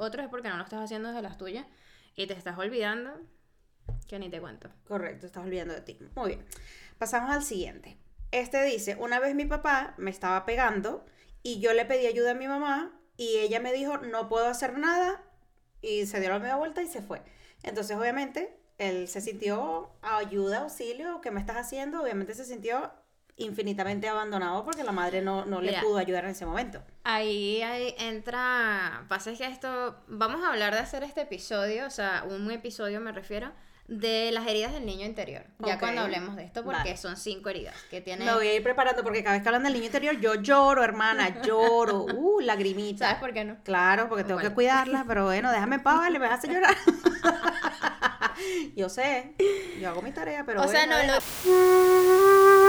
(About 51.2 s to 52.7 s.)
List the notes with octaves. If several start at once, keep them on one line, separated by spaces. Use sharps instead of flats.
F#4
G4